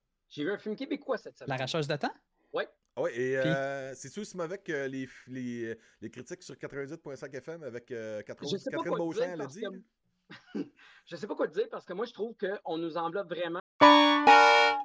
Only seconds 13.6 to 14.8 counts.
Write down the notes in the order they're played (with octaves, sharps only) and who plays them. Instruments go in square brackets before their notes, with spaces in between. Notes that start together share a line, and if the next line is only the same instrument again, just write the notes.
[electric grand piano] D4 D5 B5 [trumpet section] G#5 A#5 C#6
[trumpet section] F#4 A#4 [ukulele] G#5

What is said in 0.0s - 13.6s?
J'ai vu un film québécois cette semaine. L'arracheuse de temps? Oui. Ah oui, et euh, c'est-tu aussi mauvais que les, les, les critiques sur 98.5 FM avec euh, Catherine, Catherine Beauchamp, elle a dit? Je sais pas quoi te dire parce que moi, je trouve qu'on nous enveloppe vraiment